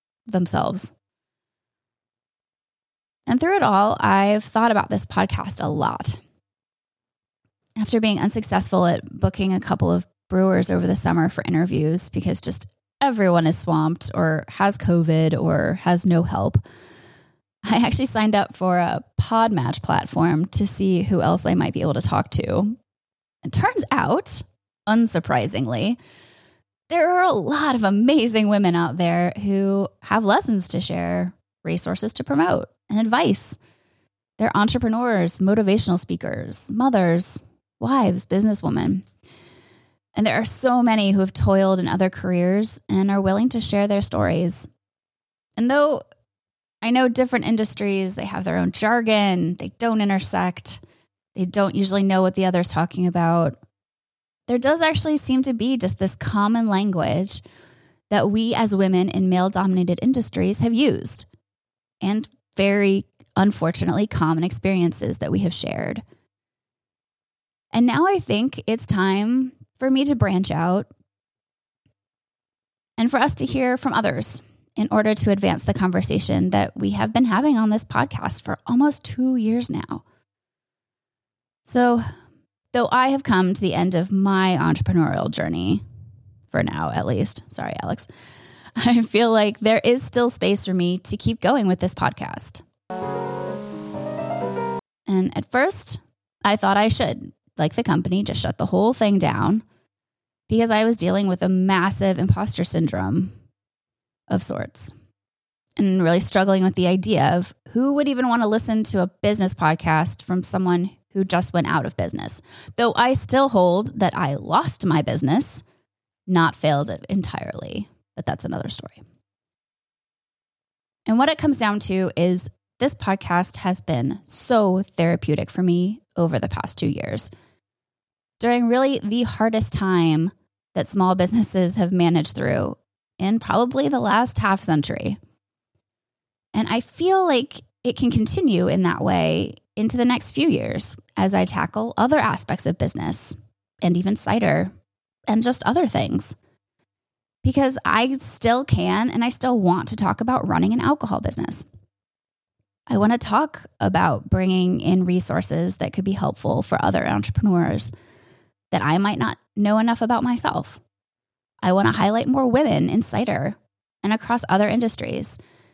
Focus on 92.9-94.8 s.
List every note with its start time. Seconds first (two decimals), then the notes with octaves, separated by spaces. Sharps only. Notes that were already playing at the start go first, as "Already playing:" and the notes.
Already playing: F#3 A3 F#4
93.02 C#3 G#4
93.14 A#4
93.24 C#3 C5
93.36 C#5
93.48 G#3
93.72 D#3
93.94 C3 D5
94.06 D#5
94.18 C3 E5
94.30 F5
94.41 G3 B4
94.56 A#4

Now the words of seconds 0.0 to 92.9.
themselves. And through it all, I've thought about this podcast a lot. After being unsuccessful at booking a couple of brewers over the summer for interviews because just everyone is swamped or has COVID or has no help, I actually signed up for a Podmatch platform to see who else I might be able to talk to. It turns out, unsurprisingly, there are a lot of amazing women out there who have lessons to share, resources to promote, and advice. They're entrepreneurs, motivational speakers, mothers, wives, businesswomen. And there are so many who have toiled in other careers and are willing to share their stories. And though I know different industries, they have their own jargon, they don't intersect, they don't usually know what the other's talking about there does actually seem to be just this common language that we as women in male dominated industries have used and very unfortunately common experiences that we have shared. And now I think it's time for me to branch out and for us to hear from others in order to advance the conversation that we have been having on this podcast for almost two years now. So, Though I have come to the end of my entrepreneurial journey, for now at least, sorry, Alex, I feel like there is still space for me to keep going with this podcast.